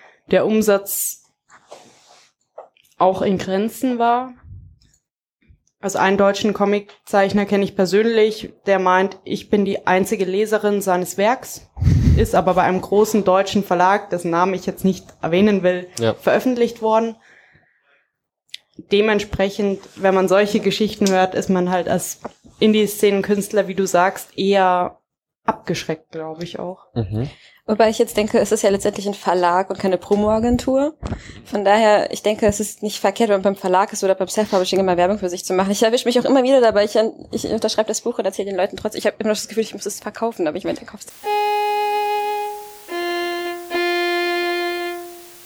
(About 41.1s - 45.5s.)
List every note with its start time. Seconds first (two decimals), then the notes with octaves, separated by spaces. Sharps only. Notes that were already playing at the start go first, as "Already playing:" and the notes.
41.25 G#4
42.90 F4
43.71 F4